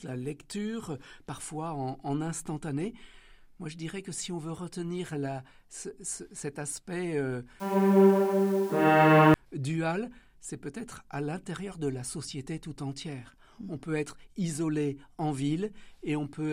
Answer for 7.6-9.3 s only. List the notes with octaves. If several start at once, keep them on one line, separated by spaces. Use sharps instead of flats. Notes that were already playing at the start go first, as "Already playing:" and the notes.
Already playing: G3
D#3